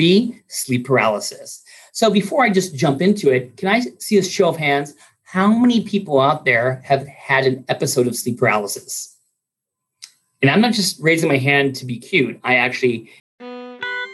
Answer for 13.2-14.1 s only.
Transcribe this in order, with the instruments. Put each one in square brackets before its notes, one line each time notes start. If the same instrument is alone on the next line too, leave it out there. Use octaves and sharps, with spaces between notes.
[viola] B3
[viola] G4 C6 [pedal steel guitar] B4